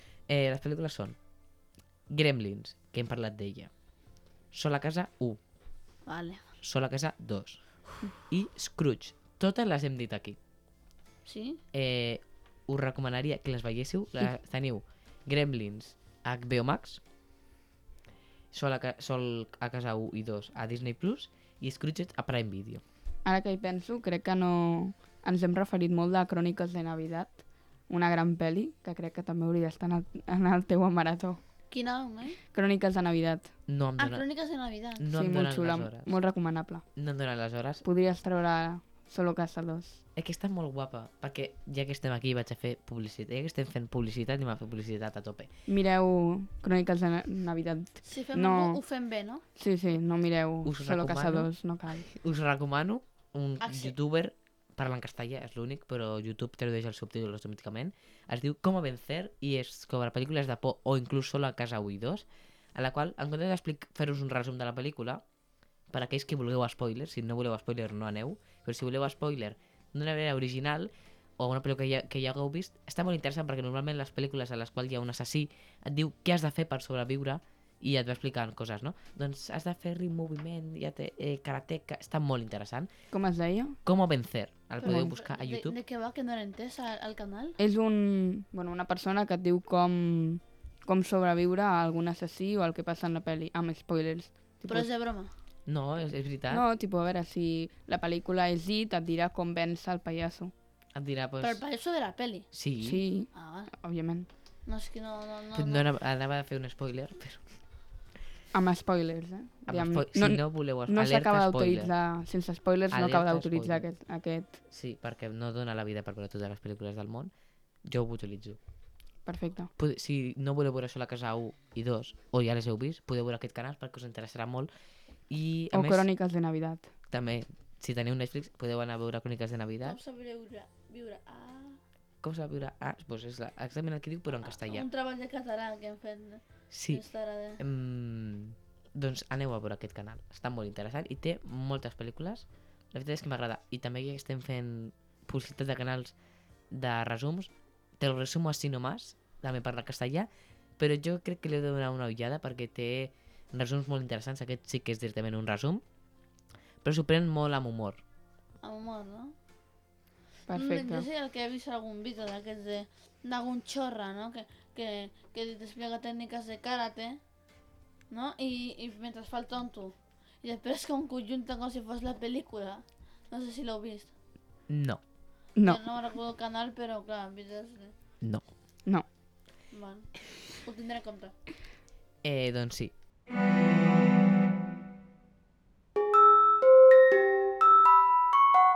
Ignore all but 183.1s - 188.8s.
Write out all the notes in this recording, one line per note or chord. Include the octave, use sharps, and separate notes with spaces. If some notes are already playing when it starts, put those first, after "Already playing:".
E3 F3 G3 B3
G#4
E6
C5
A#6
G4
E6
B5
C#6
F#5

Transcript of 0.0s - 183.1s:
eh, les pel·lícules són Gremlins, que hem parlat d'ella, Sol a casa 1, Vale. Sol a casa 2 i Scrooge. Totes les hem dit aquí. Sí? Eh, us recomanaria que les veiéssiu. La, teniu Gremlins a HBO Max, Sol a, Sol a casa 1 i 2 a Disney Plus i Scrooge a Prime Video. Ara que hi penso, crec que no... Ens hem referit molt de Cròniques de Navidad, una gran pel·li, que crec que també hauria d'estar en, el, en el teu marató. Quin nom, eh? Cròniques de Navidad. No em Ah, dona, Cròniques de Navidad. no sí, em molt donen xula, les hores. molt recomanable. No em donen les hores. Podries treure Solo Casa 2. És que està molt guapa, perquè ja que estem aquí vaig a fer publicitat. Ja que estem fent publicitat, anem a fer publicitat a tope. Mireu Cròniques de Na- Navidad. Si fem No. ho fem bé, no? Sí, sí, no mireu Us Solo Casa recomano. 2, no cal. Us recomano un Ah, sí? youtuber parla en castellà, és l'únic, però YouTube tradueix els subtítols automàticament. Es diu Com a vencer i és sobre pel·lícules de por o inclús solo a casa 1 i 2, a la qual, en comptes d'explic- fer-vos un resum de la pel·lícula, per aquells que vulgueu spoiler, si no voleu spoiler no aneu, però si voleu spoiler d'una manera original o una pel·lícula que ja, que ja hagueu vist, està molt interessant perquè normalment les pel·lícules a les quals hi ha un assassí et diu què has de fer per sobreviure i et va explicant coses, no? Doncs has de fer-li un moviment, ja té eh, karateca, està molt interessant. Com es deia? Com vencer, el podeu buscar a De, YouTube. de què va, que no era entès al, al canal? És un, bueno, una persona que et diu com, com sobreviure a algun assassí o al que passa en la pel·li, amb spoilers. Tipus, Però és de broma. No, és, és veritat. No, tipus, a veure, si la pel·lícula és It, et dirà com vèncer el pallasso. Et dirà, pues... Però el pallasso de la peli. Sí, sí. Ah, òbviament. No, és que no... No, no, no, no. anava, anava a fer un spoiler, però... Amb spoilers, eh? Amb Diguem, spo... Si no voleu... no alerta s'acaba spoiler. d'autoritzar, sense spoilers no Alerta acaba d'autoritzar aquest, aquest... Sí, perquè no dona la vida per veure totes les pel·lícules del món. Jo ho utilitzo. Perfecte. Pode- Si no voleu veure això la casa 1 i 2, o ja les heu vist, podeu veure aquest canal perquè us interessarà molt. I, a O més, Cròniques de Navidad. també, si teniu Netflix, podeu anar a veure Cròniques de Navidad. Com saber viure, viure ah, Com s'ha de viure? Ah, doncs és la, exactament el que diu, però en castellà. un treball de català que hem fet. Sí. Mm, doncs aneu a veure aquest canal. Està molt interessant i té moltes pel·lícules. La veritat és que m'agrada. I també que estem fent publicitat de canals de resums, te lo resumo así nomás, també parla castellà, però jo crec que li he de donar una ullada perquè té resums molt interessants. Aquest sí que és directament un resum, però s'ho pren molt amb humor. Amb humor, no? Perfecte. Jo sé el que he vist algun vídeo d'aquests de d'algun xorra, no? Que, que, que t'explica tècniques de karate, no? I, i mentre fa el tonto. I després com conjunta com si fos la pel·lícula. No sé si l'heu vist. No, No, Jo no recordo el canal, però clar, vídeos... De... no. no. Bueno, ho tindré en compte. Eh, doncs sí,